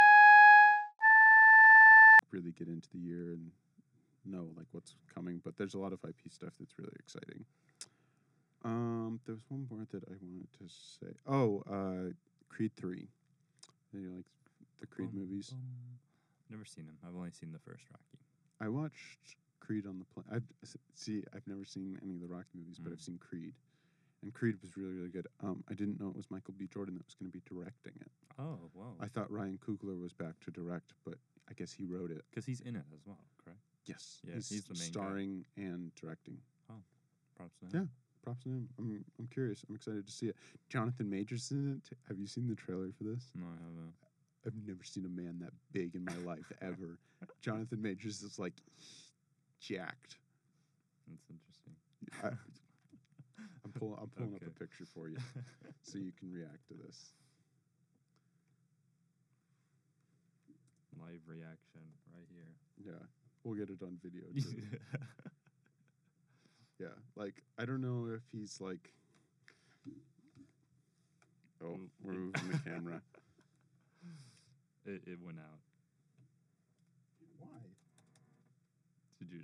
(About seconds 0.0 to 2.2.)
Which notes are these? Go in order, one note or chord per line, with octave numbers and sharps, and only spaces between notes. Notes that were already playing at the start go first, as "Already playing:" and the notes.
Already playing: G#5
A5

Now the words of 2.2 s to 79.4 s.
really get into the year and know like what's coming. But there's a lot of IP stuff that's really exciting. Um, there was one more that I wanted to say. Oh, uh, Creed three. You like the Creed Bum, movies? bum. Never seen them. I've only seen the first Rocky. I watched Creed on the plane. I've see. I've never seen any of the Rocky movies, but I've Mm. seen Creed, and Creed was really really good. Um, I didn't know it was Michael B. Jordan that was going to be directing it. Oh wow! I thought Ryan Coogler was back to direct, but I guess he wrote it. Because he's in it as well, correct? Yes, Yeah, he's the main guy. starring and directing. Oh, Props to him. Yeah. Props to him. I'm I'm curious. I'm excited to see it. Jonathan Majors in it. Have you seen the trailer for this? No, I haven't. I've never seen a man that big in my life ever. Jonathan Majors is like jacked. That's interesting. I, I'm pulling. I'm pulling up a picture for you so you can react to this. Live reaction right here. Yeah, we'll get it on video. Too. yeah, like I don't know if he's like. Oh, mm, we're moving the camera. it, it went out. Why? Did you